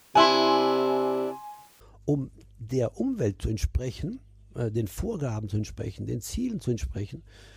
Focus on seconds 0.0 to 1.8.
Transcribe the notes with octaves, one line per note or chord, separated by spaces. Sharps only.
C3 D4 E4 G#5 C6